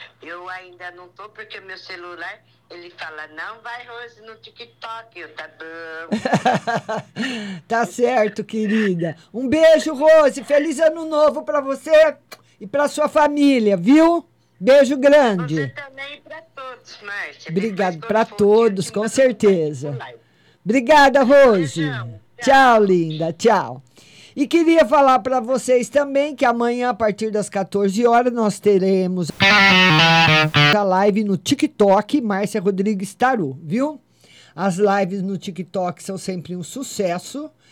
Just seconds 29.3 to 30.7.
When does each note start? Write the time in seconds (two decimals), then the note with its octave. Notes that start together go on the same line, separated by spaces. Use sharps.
29.42 G3
29.50 G#3
29.58 G3
29.70 F#3
29.90 D#3
29.99 E3
30.28 D#3
30.56 D3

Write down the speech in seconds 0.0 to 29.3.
Eu ainda não tô porque meu celular, ele fala, não vai, Rose, no TikTok. Eu, tá bom. tá certo, querida. Um beijo, Rose. Feliz ano novo para você e para sua família, viu? Beijo grande. Você também para todos, Márcia. Obrigado para todos, com certeza. Obrigada, Rose. Beijão. Tchau, linda. Tchau. E queria falar para vocês também que amanhã, a partir das 14 horas, nós teremos